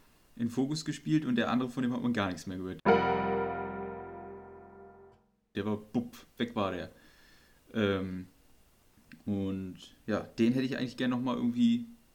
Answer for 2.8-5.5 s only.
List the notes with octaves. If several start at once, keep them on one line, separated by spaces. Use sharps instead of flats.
F1 G3 F4 A#4 F#5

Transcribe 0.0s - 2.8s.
in Fokus gespielt und der andere von dem hat man gar nichts mehr gehört.